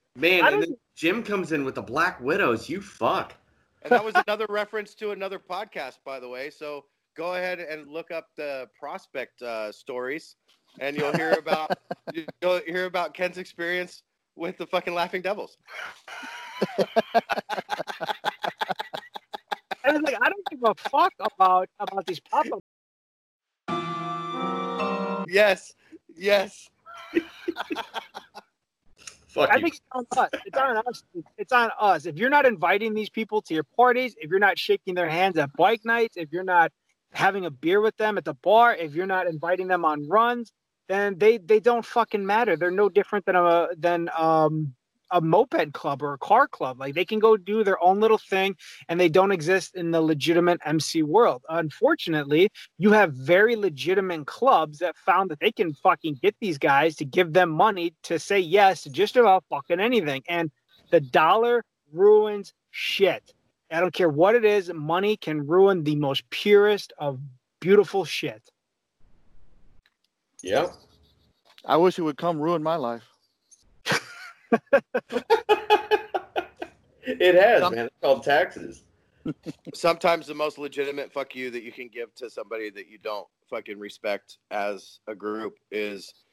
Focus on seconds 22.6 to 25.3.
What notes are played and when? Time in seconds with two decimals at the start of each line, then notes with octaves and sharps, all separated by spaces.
23.68 E3 E4 F4 D6
24.34 F#3 C4 A#4
24.78 G3 D#5 C6 E7